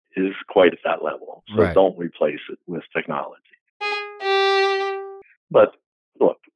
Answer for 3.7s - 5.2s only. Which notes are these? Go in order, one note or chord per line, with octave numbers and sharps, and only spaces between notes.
G#4
G4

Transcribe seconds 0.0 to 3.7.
is quite at that level. So Right. don't replace it with technology.